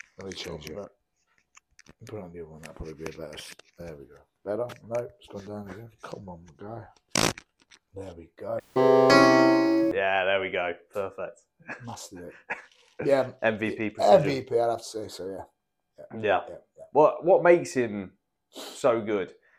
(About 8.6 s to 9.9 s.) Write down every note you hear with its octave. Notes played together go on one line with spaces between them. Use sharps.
C3 G#4 B4
C#4 E4 C#5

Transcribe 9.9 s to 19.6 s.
Yeah, there we go. Perfect. Mastered it. Yeah, MVP precision. MVP. I'd have to say so. Yeah. Yeah. Yeah. yeah. What what makes him so good?